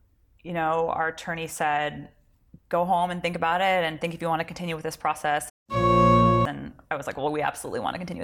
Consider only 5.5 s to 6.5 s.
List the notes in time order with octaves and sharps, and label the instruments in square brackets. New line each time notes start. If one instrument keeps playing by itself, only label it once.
[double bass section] A#1 A#2 F3 [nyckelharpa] C#5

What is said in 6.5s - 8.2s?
And I was like, well, we absolutely want to continue.